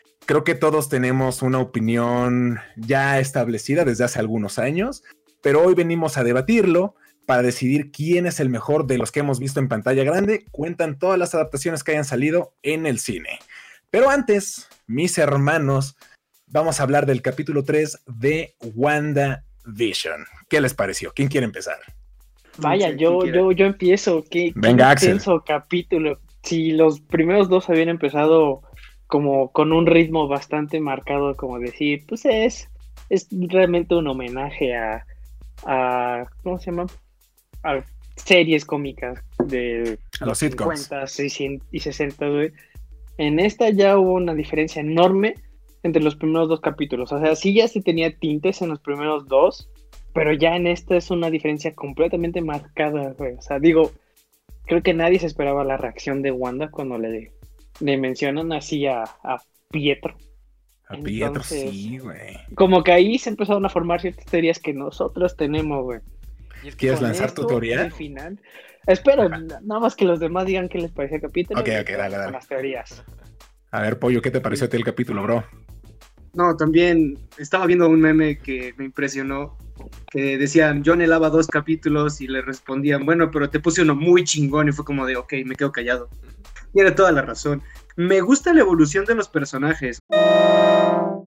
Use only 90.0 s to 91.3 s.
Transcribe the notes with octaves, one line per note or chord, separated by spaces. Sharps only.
F3 G3 E4 D#5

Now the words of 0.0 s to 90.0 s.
Creo que todos tenemos una opinión ya establecida desde hace algunos años, pero hoy venimos a debatirlo para decidir quién es el mejor de los que hemos visto en pantalla grande. Cuentan todas las adaptaciones que hayan salido en el cine. Pero antes, mis hermanos, vamos a hablar del capítulo 3 de WandaVision. ¿Qué les pareció? ¿Quién quiere empezar? Vaya, yo, yo, yo empiezo. Qué, Venga, capítulo. Si los primeros dos habían empezado como con un ritmo bastante marcado, como decir, pues es, es realmente un homenaje a, a ¿cómo se llama? A series cómicas de los 50, 60 y 60, En esta ya hubo una diferencia enorme entre los primeros dos capítulos. O sea, sí ya se tenía tintes en los primeros dos, pero ya en esta es una diferencia completamente marcada, O sea, digo, creo que nadie se esperaba la reacción de Wanda cuando le le mencionan así a, Pietro. A Pietro, sí, güey. Como que ahí se empezaron a formar ciertas teorías que nosotros tenemos, güey. ¿Quieres lanzar tu teoría? Al final. Espero, nada más que los demás digan qué les pareció el capítulo. Ok, ok, dale, dale. las teorías. A ver, Pollo, ¿qué te pareció a ti el capítulo, bro? No, también estaba viendo un meme que me impresionó, que decían, yo anhelaba dos capítulos y le respondían, bueno, pero te puse uno muy chingón y fue como de, ok, me quedo callado. Tiene toda la razón. Me gusta la evolución de los personajes.